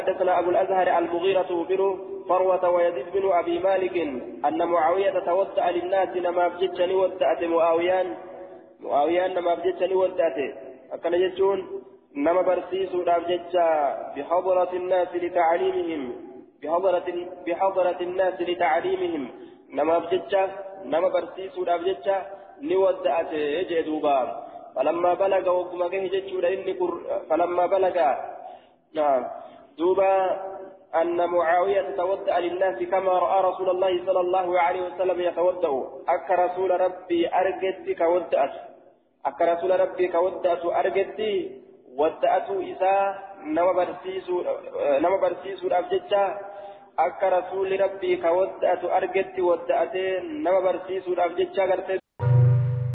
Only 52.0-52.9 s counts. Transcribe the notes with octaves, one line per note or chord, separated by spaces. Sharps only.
G2 B2 D3